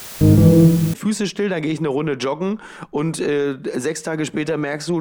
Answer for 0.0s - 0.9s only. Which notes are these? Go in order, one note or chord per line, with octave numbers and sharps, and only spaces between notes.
G#2 D#3
E3